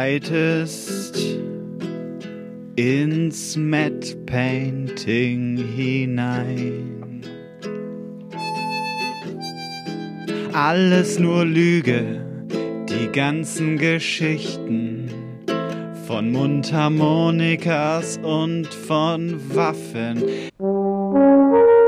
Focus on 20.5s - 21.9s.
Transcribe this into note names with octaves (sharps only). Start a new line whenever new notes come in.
G3
C#4
A#4